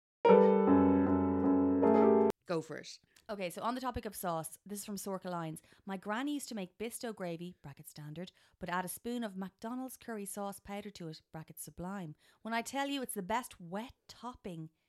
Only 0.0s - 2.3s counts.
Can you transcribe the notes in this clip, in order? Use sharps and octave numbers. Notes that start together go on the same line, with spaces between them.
A#4
G3 A4 B4
F#2
F#2
F#2
A3 G#4 A#4
G#4
G4 A4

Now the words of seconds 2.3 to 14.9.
Go for it. Okay, so on the topic of sauce, this is from Sorcha Lines. My granny used to make Bisto gravy, bracket standard, but add a spoon of McDonald's curry sauce powder to it, bracket sublime. When I tell you it's the best wet topping